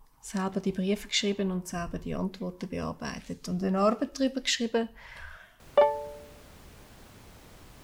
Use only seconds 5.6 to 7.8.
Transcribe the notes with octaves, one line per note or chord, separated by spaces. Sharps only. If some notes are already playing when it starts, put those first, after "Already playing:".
A4 D5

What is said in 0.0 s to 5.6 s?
selber die Briefe geschrieben und selber die Antworten bearbeitet und eine Arbeit darüber geschrieben.